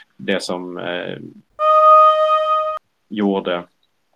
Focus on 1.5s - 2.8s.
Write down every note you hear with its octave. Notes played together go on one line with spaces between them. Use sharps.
D#5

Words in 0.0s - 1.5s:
det som eh,